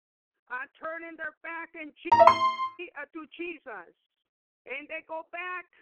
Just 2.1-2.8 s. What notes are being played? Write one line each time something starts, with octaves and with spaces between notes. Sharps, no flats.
A#5
E5
C6